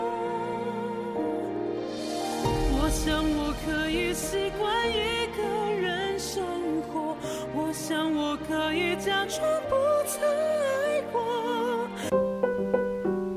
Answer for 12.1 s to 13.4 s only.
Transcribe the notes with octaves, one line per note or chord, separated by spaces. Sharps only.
G3 C5
B4
G3
B4
G3 F#4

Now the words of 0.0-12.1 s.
假装不曾爱过